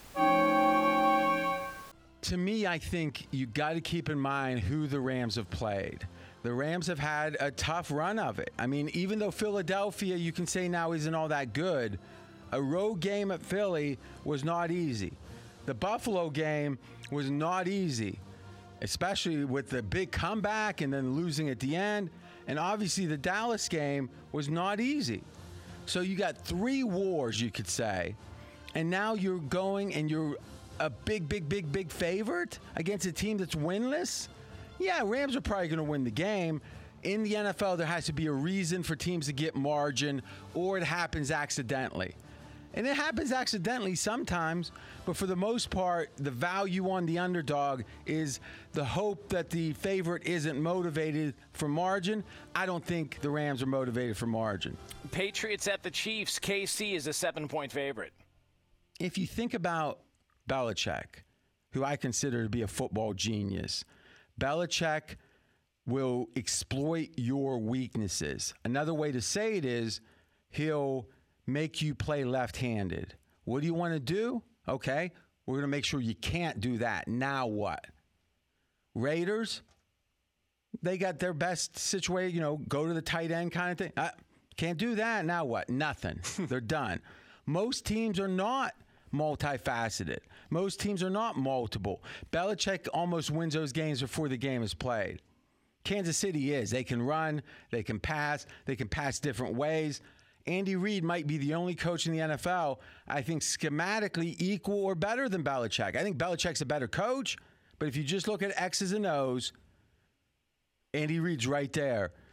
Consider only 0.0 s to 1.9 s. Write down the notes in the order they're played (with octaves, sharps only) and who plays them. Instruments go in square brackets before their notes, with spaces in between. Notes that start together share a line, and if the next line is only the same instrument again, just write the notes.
[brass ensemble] F3 A3 C#4 [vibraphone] D#4 [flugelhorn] C#5 [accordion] G5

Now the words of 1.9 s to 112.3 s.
To me, I think you got to keep in mind who the Rams have played. The Rams have had a tough run of it. I mean, even though Philadelphia, you can say now isn't all that good, a road game at Philly was not easy. The Buffalo game was not easy especially with the big comeback and then losing at the end. And obviously, the Dallas game was not easy. So you got three wars, you could say. And now you're going and you're a big, big, big, big favorite against a team that's winless. Yeah, Rams are probably going to win the game. In the NFL, there has to be a reason for teams to get margin, or it happens accidentally. And it happens accidentally sometimes, but for the most part, the value on the underdog is the hope that the favorite isn't motivated for margin. I don't think the Rams are motivated for margin. Patriots at the Chiefs. KC is a seven point favorite. If you think about Belichick, who I consider to be a football genius, Belichick will exploit your weaknesses. Another way to say it is he'll make you play left handed. What do you want to do? Okay, we're going to make sure you can't do that. Now what? Raiders, they got their best situation, you know, go to the tight end kind of thing. Uh, can't do that. Now what? Nothing. They're done. Most teams are not multifaceted. Most teams are not multiple. Belichick almost wins those games before the game is played. Kansas City is. They can run, they can pass, they can pass different ways. Andy Reid might be the only coach in the NFL I think schematically equal or better than Belichick. I think Belichick's a better coach, but if you just look at X's and O's, Andy Reid's right there.